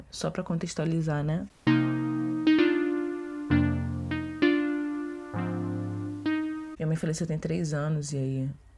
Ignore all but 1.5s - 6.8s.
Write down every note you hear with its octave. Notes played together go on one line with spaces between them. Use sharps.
C3 F3 A#3 D#4
D#4
D4 F4
F2 C3 F3 A#3 D4
D#4
D4 F4
G#2 F3 C4
D#4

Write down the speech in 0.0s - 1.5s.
só para contextualizar, né?